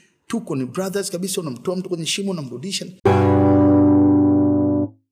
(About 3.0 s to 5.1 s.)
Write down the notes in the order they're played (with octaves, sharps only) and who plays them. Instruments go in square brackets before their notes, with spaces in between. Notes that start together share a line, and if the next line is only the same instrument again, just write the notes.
[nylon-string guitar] G2 B2 D4 G5 G#5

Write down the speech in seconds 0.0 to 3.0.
tuko ni brothers kabisa. Unamtoa mtu kwenye shimo unamrudisha.